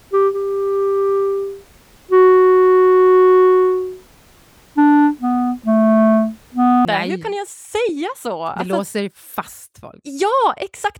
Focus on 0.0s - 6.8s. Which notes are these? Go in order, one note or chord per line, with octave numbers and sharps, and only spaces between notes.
G4
G4
F#4
D4
B3
A3
B3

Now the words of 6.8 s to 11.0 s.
Nej. Hur kan jag säga så? Det alltså, låser fast folk. Ja, exakt.